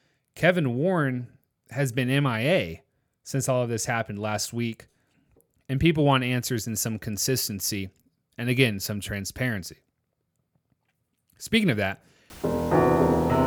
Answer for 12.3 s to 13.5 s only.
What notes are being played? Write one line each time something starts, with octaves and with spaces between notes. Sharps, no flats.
E1
D2 C3 E3
E1
C3